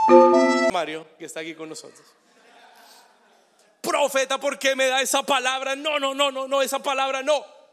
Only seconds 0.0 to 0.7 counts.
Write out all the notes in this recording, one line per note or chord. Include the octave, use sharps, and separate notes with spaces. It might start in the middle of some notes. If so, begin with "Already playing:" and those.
Already playing: A5
B3 F4 C5
C4 E5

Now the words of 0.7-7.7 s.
Mario, que está aquí con nosotros. Profeta, ¿por qué me da esa palabra? No, no, no, no, no, esa palabra no.